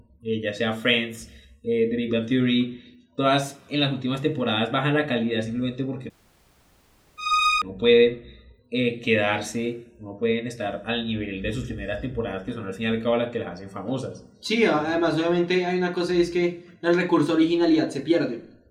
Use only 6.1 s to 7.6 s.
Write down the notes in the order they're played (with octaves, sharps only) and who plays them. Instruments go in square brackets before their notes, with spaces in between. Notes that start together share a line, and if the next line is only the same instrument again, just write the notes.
[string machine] D#6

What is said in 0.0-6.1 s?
eh, ya sea Friends, eh, The Big Bang Theory, todas en las últimas temporadas bajan la calidad simplemente porque